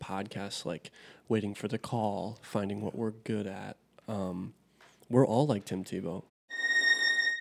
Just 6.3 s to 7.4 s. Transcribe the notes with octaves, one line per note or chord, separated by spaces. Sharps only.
A#6